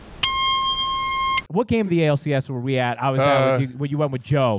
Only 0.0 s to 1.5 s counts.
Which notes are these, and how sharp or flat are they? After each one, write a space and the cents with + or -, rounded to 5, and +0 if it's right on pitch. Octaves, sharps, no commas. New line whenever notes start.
C6 +35